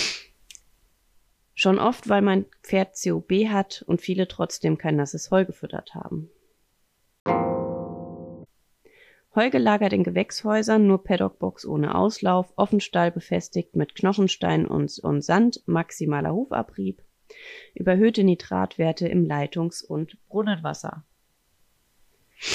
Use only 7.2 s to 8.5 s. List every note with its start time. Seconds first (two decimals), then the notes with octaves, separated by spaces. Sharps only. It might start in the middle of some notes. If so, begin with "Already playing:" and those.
7.26 E2 G#2 F3 A#3 C4